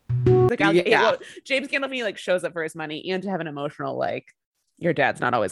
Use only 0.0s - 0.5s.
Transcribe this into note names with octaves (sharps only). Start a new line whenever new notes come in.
B2
B2 F#4